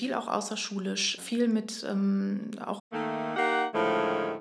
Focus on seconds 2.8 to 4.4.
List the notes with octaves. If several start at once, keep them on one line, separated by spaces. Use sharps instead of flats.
D#3 A3 A#3
A#3 D#4 G4 F#5
A2 D3 D#3 F3 G#3 A3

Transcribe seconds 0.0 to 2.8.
viel auch außerschulisch, viel mit ähm, auch